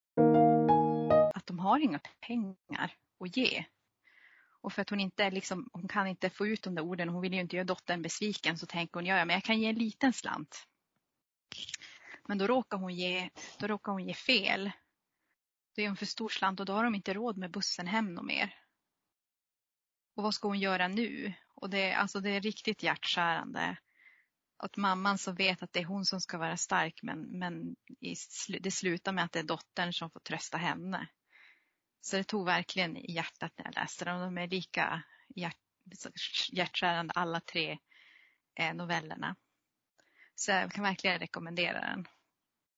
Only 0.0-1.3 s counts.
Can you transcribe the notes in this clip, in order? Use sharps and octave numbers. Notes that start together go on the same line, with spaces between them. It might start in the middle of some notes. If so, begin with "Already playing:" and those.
D#3 A#3
F5
G#5
D#5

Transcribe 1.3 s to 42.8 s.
att de har inga pengar att ge. Och för att hon inte liksom, hon kan inte få ut de där orden, hon vill ju inte göra dottern besviken, så tänker hon, ja, ja men jag kan ge en liten slant. Men då råkar hon ge, då råkar hon ge fel. Då är hon för stor slant och då har de inte råd med bussen hem och mer. Och vad ska hon göra nu? Och det, alltså det är riktigt hjärtskärande. Att mamman så vet att det är hon som ska vara stark men, men i sl det slutar med att det är dottern som får trösta henne. Så det tog verkligen i hjärtat när jag läste den. De är lika hjärt, hjärtskärande alla tre eh, novellerna. Så jag kan verkligen rekommendera den.